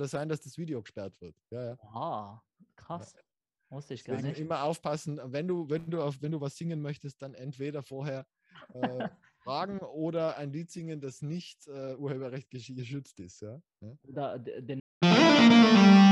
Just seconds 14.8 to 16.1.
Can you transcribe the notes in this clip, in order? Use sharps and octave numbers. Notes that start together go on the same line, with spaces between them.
F3
A3
E4
D4
A#3
A#3
A3
G3